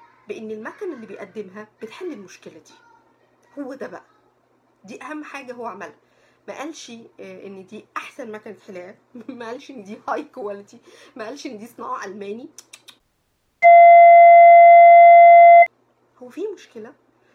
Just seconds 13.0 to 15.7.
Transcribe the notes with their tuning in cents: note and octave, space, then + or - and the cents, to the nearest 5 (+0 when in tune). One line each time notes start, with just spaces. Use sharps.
F5 -30